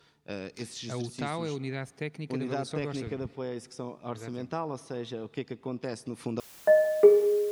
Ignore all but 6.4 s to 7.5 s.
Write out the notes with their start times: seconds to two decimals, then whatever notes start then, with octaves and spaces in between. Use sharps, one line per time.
6.67 D#5
7.03 G#4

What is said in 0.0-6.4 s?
uh, esses exercícios. A UTAU é a Unidade Técnica Unidade de Técnica de Apoio à Execução Orçamental, ou seja, o que é que acontece no fundo?